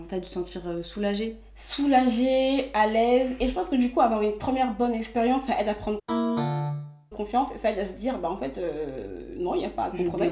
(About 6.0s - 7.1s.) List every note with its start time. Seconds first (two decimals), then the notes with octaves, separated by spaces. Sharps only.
6.09 A#3 E4
6.37 D3 F4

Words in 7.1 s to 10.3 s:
confiance. Et ça aide à se dire, bah en fait, euh, non, il n'y a pas à Je compromettre.